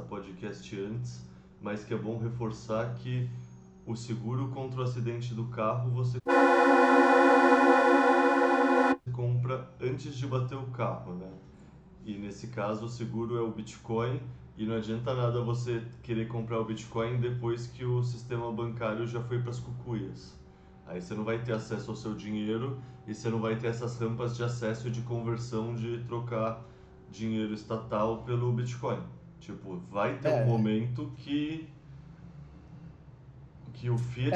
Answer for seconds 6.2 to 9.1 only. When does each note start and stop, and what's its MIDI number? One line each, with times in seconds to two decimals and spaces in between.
6.28 8.92 60
6.28 8.92 61
6.28 8.92 65
6.28 8.92 71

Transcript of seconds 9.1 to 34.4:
compra antes de bater o carro, né? E nesse caso o seguro é o Bitcoin e não adianta nada você querer comprar o Bitcoin depois que o sistema bancário já foi para as cucuias. Aí você não vai ter acesso ao seu dinheiro e você não vai ter essas rampas de acesso e de conversão de trocar dinheiro estatal pelo Bitcoin. Tipo, vai ter é. um momento que que o Fiat